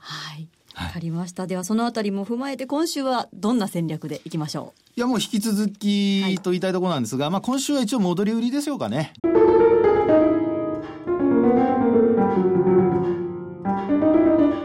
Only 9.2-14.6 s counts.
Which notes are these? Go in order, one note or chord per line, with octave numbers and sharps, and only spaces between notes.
E4
A4
A4
A#4
A4
G#4
G#4
D#4
E4
F4
C#4
A#3
B3
C4
C4
A#3
A3
G3
F#3
F3
F#3
F#3
F3
G3
D4
D#4
E4
D#4
D4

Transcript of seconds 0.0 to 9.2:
はい。わかりました。ではそのあたりも踏まえて今週はどんな戦略でいきましょう？いやもう引き続きと言いたいところなんですが、はい、まあ今週は一応戻り売りでしょうかね。